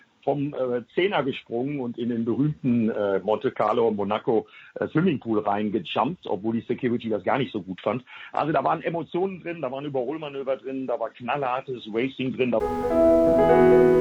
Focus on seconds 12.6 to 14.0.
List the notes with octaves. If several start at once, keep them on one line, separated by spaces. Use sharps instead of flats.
B3 G#4
B3
E4
B3
E3
G#4
B3 F#4
B3